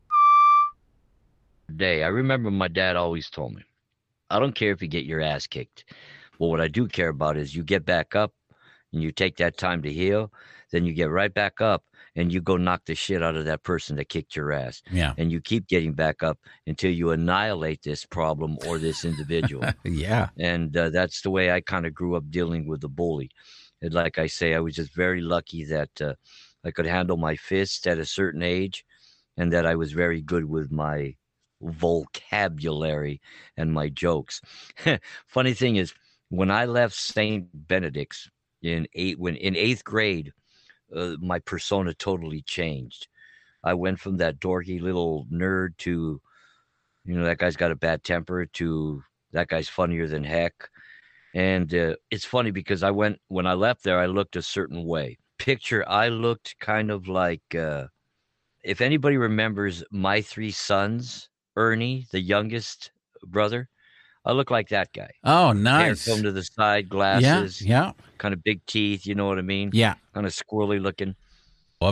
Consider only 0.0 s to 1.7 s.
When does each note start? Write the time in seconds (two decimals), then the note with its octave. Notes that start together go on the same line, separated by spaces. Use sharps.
0.13 D6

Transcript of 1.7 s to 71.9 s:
day. I remember my dad always told me, I don't care if you get your ass kicked. Well, what I do care about is you get back up and you take that time to heal, then you get right back up and you go knock the shit out of that person that kicked your ass. Yeah. And you keep getting back up until you annihilate this problem or this individual. Yeah. and uh, that's the way I kind of grew up dealing with the bully. And like I say, I was just very lucky that uh, I could handle my fists at a certain age, and that I was very good with my vocabulary and my jokes. Funny thing is, when I left Saint Benedict's in eight, when in eighth grade, uh, my persona totally changed. I went from that dorky little nerd to, you know, that guy's got a bad temper to that guy's funnier than heck. And uh, it's funny because I went when I left there, I looked a certain way. Picture, I looked kind of like uh, if anybody remembers my three sons, Ernie, the youngest brother, I look like that guy. Oh, nice. combed to the side, glasses, Yeah. kind of big teeth. You know what I mean? Yeah. Kind of squirrely looking. Well,